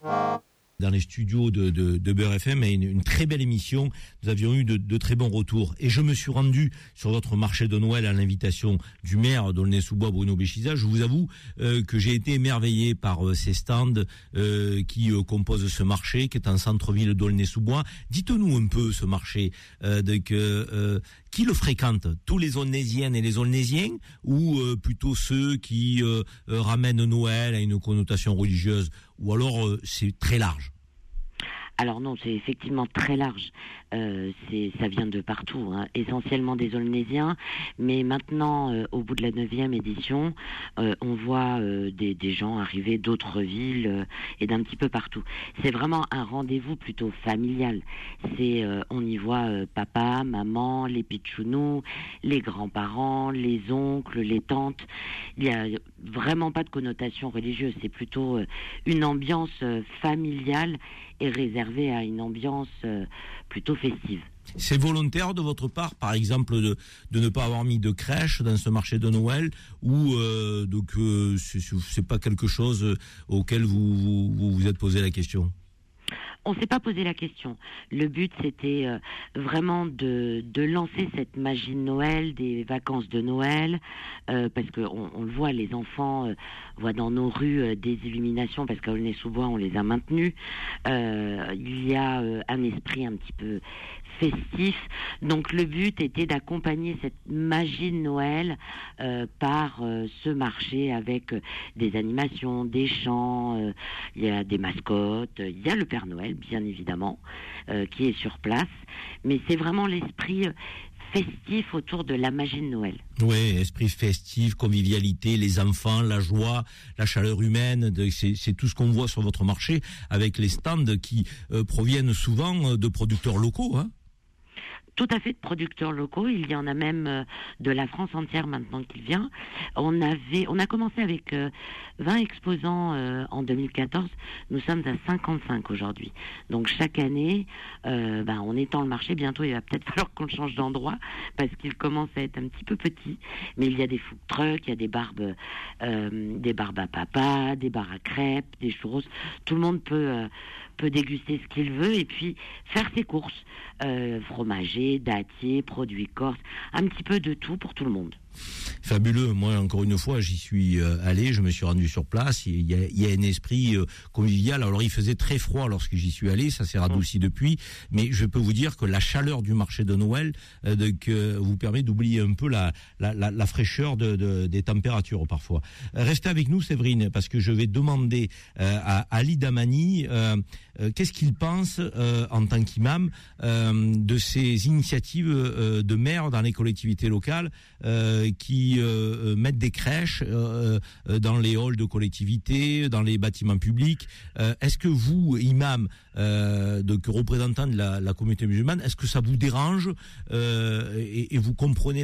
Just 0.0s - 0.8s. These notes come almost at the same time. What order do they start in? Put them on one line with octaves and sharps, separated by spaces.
D#3 G#2 A#3